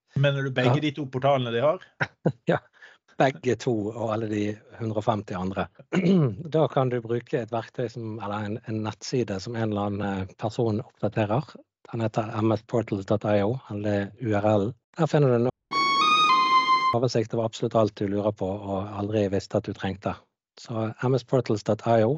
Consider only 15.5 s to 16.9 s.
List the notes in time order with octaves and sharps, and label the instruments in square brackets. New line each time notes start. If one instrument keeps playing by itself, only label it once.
[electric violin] C#6
D#6
C6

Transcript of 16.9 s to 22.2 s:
oversikt over absolutt alt du lurer på og aldri visste at du trengte. Så msportals.io